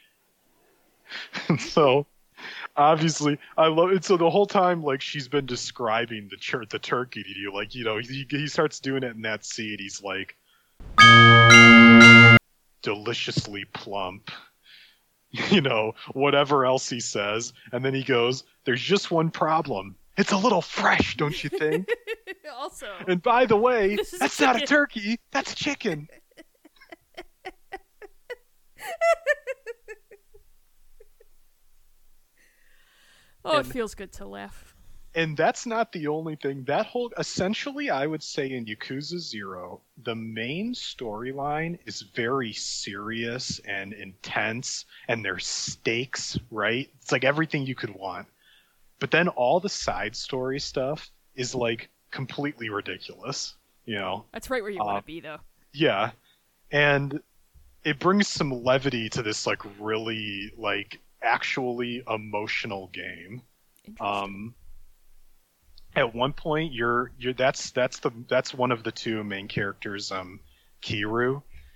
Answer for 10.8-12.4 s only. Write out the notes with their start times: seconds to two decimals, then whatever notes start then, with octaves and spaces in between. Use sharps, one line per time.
10.98 A#2 D#6 G#6 C#7 G7
11.50 F6 C7 F7
12.01 F6 C7 F7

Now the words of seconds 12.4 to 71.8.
deliciously plump you know whatever else he says and then he goes there's just one problem. It's a little fresh don't you think? Also, and by the way that's not a turkey that's a chicken oh, it feels good to laugh. and that's not the only thing. That whole essentially, I would say in Yakuza Zero, the main storyline is very serious and intense, and there's stakes. Right? It's like everything you could want. But then all the side story stuff is like completely ridiculous. You know? That's right where you want Uh, to be, though. Yeah, and it brings some levity to this like really like actually emotional game. Um, at one point, you're you're that's that's the that's one of the two main characters, um, Kiryu,